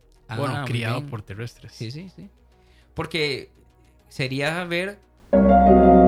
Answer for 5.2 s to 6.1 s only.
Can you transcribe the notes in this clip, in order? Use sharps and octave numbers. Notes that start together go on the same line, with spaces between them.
C2 C#5
F5
C3 F#3 C4 D#5
F5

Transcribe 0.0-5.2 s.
bueno, Ah, muy criado bien. por terrestres. Sí, sí, sí. Porque sería ver